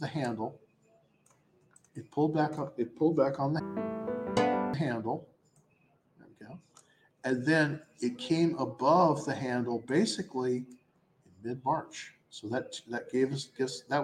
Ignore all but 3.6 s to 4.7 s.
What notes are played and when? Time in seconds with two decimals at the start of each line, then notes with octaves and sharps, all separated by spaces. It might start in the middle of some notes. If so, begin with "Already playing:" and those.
Already playing: E3 G3
3.77 A3
4.07 B3
4.27 G3
4.36 A3 B3 D4
4.52 G3